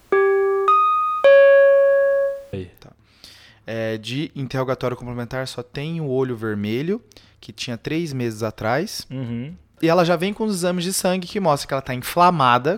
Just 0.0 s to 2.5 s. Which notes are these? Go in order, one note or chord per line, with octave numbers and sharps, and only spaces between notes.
G4
D#6
C#5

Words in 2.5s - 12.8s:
aí. É, de interrogatório complementar só tem o olho vermelho, que tinha três meses atrás. Uhum. E ela já vem com os exames de sangue que mostra que ela está inflamada,